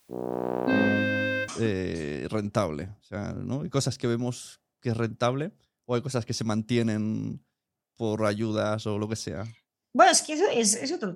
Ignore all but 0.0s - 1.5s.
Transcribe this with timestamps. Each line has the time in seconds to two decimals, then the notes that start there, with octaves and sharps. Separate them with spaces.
0.11 B1
0.67 G#2 C4 D#4 C5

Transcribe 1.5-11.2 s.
eh, rentable. O sea, ¿no? Hay cosas que vemos que es rentable o hay cosas que se mantienen por ayudas o lo que sea. Bueno, es que eso es, otro